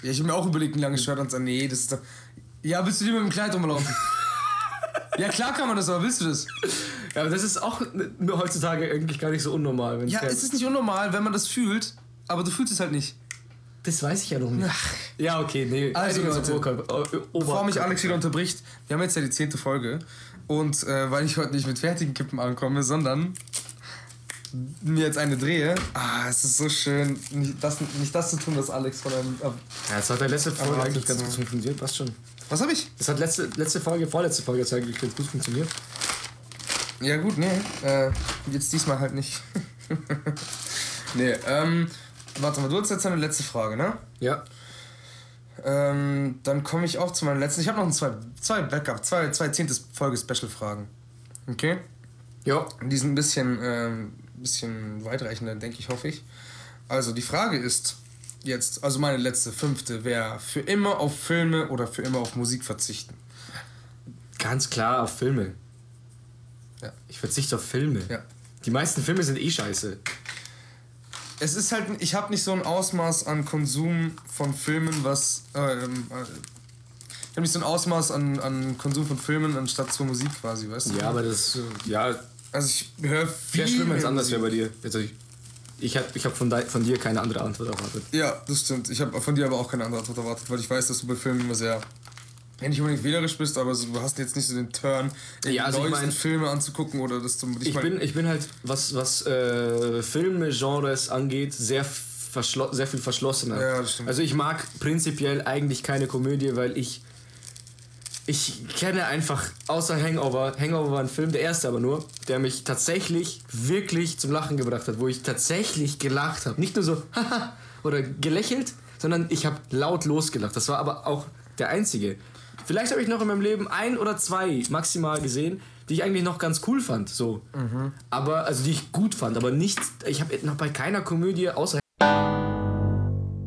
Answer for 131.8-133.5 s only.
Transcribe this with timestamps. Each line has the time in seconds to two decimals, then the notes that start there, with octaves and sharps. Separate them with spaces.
132.01 G1 G#2 G#3 B3 D4 G4